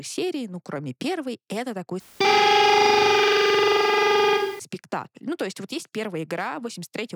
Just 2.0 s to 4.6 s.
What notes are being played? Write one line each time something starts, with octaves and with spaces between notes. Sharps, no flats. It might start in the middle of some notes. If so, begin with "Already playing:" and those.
G4 G#4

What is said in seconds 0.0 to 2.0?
серии, ну, кроме первой, это такой